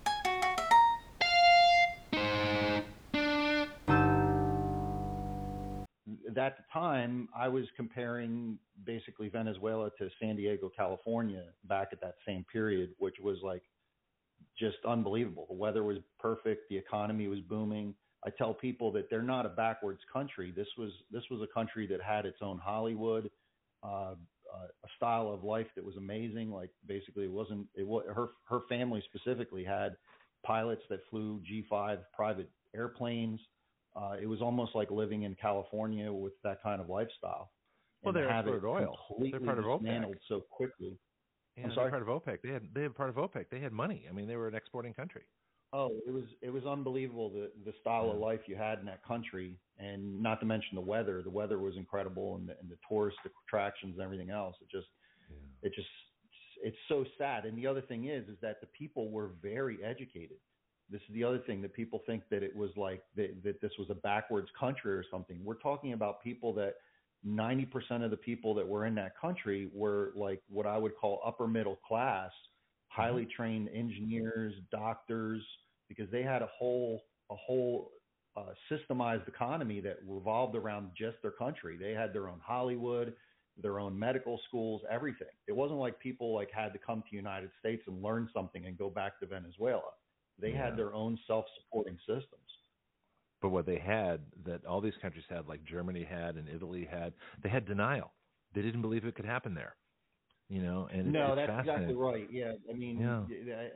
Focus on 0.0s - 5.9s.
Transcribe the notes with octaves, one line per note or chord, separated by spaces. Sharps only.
G#5
F#4
F#4
E5
A#5
F5
D#4 C5
D4
G1 D#4 A5 E6 G6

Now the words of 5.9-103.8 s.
at the time I was comparing basically Venezuela to San Diego, California back at that same period, which was like just unbelievable. The weather was perfect. The economy was booming. I tell people that they're not a backwards country. This was this was a country that had its own Hollywood, uh, uh, a style of life that was amazing. Like basically, it wasn't it was her her family specifically had pilots that flew G5 private airplanes. Uh, it was almost like living in California with that kind of lifestyle. Well, And they have it exported oil. They're part of OPEC. so quickly. Yeah, they're sorry? part of OPEC. They had they had part of OPEC. They had money. I mean, they were an exporting country. Oh, it was it was unbelievable the the style of life you had in that country, and not to mention the weather. The weather was incredible, and the, and the tourist attractions and everything else. It just Yeah. it just it's so sad. And the other thing is is that the people were very educated. This is the other thing that people think that it was like that, that this was a backwards country or something. We're talking about people that 90% of the people that were in that country were like what I would call upper middle class, highly trained engineers, doctors, because they had a whole a whole uh, systemized economy that revolved around just their country. They had their own Hollywood, their own medical schools, everything. It wasn't like people like had to come to United States and learn something and go back to Venezuela. They Yeah. had their own self-supporting systems. But what they had that all these countries had, like Germany had and Italy had, they had denial. They didn't believe it could happen there. You know, and no, that's exactly right. Yeah, I mean, Yeah.